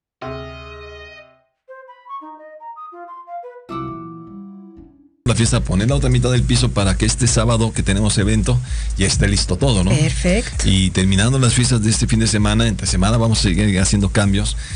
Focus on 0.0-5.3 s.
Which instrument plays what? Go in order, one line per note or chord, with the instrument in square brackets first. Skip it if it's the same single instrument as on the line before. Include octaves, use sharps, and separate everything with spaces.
[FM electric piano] D2 G#4 F6 [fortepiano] C3 [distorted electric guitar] D#5
[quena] C5
B5
C#6
D#4
D#5
A#5
D#6
F4
C6
F5
B4
[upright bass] C2 G3 [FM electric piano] F#3 E4 F4 [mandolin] F#5 D6 E6
[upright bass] A#2 E3
G3
C#4 D4